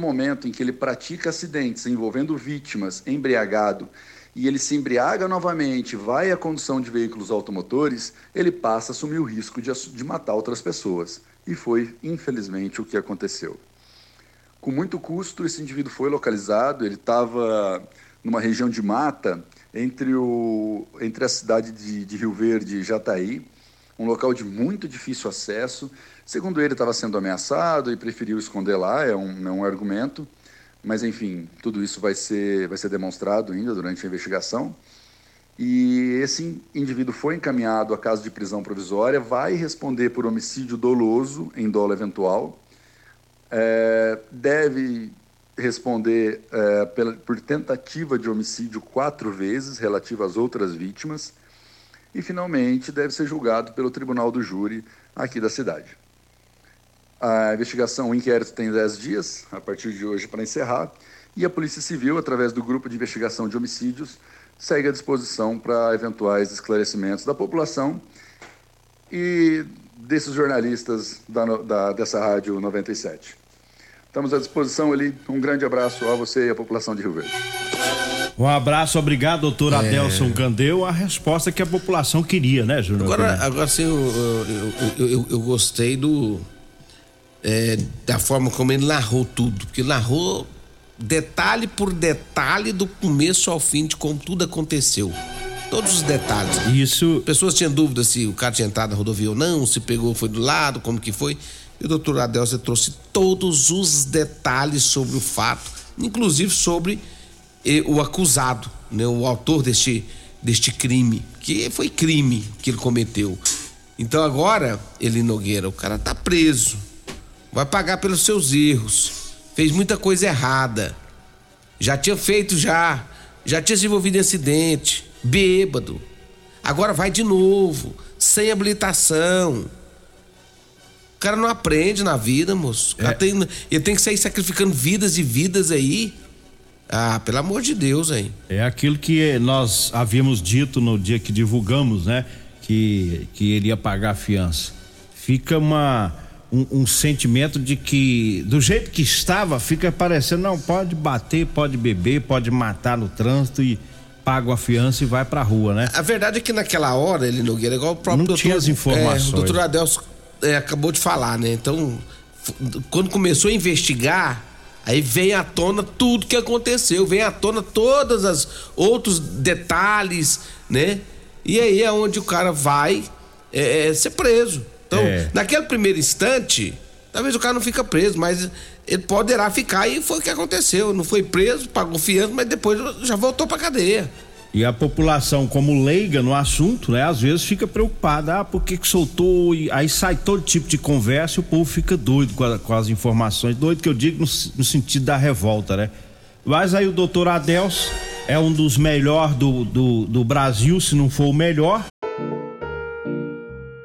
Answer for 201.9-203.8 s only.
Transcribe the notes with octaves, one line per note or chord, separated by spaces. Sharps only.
A4 B4
D3 F3 A#3 D4
A4
D2 G#4 A#4
D3 F3 A#3 D4
C2